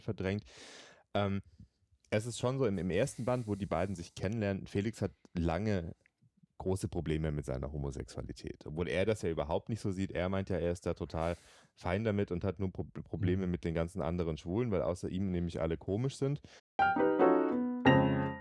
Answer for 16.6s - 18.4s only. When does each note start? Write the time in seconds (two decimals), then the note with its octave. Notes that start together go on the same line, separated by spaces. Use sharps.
16.79 G5 F6
16.96 D#4 G4 B4
17.19 C#4 D#4 F4 F#4 A4 C#5
17.51 B3
17.85 F2 C#3 G#3 C4 A#6 F7